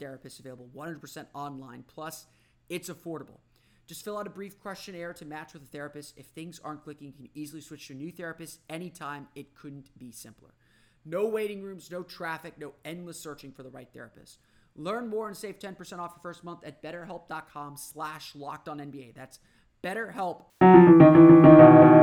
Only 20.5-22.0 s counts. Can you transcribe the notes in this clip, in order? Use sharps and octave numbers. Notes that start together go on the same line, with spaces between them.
F#3
F3
E3
D#3
E3
E3
D#3
B2
B2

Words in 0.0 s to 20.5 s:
therapists available 100% online. Plus, it's affordable. Just fill out a brief questionnaire to match with a therapist. If things aren't clicking, you can easily switch to a new therapist anytime. It couldn't be simpler. No waiting rooms, no traffic, no endless searching for the right therapist. Learn more and save 10% off your first month at betterhelp.com slash locked on NBA. That's betterhelp,